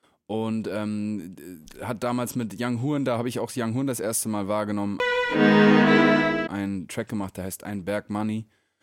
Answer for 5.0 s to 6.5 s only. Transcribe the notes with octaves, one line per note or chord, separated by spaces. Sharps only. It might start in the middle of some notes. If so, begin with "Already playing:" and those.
Already playing: B4
D#3 G#3 B3 D#4
E4